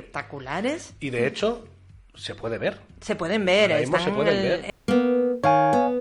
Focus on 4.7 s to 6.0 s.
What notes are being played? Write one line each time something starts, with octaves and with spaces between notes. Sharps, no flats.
A#3 B3
D#3 C#5 F5 G#5
B3